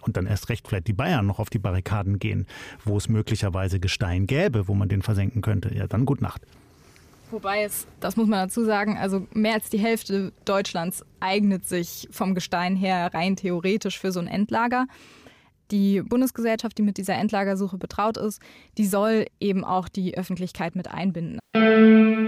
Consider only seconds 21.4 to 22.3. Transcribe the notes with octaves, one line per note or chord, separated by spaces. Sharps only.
A3